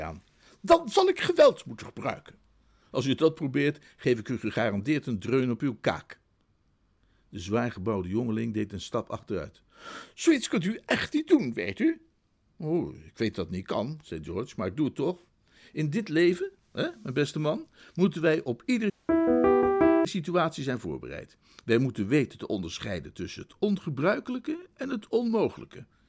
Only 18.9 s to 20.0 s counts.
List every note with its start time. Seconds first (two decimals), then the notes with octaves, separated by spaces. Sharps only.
19.09 E4
19.27 B3
19.44 G4
19.63 G4
19.81 E4